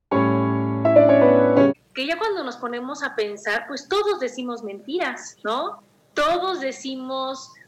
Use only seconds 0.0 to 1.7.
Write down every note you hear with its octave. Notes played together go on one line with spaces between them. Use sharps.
A2 G3 C#4 C#5
E4 E5
D4 D5
C#4 C#5
B3 B4
C#3 G3 C#4 C#5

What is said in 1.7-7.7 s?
que ya cuando nos ponemos a pensar, pues todos decimos mentiras, ¿no? Todos decimos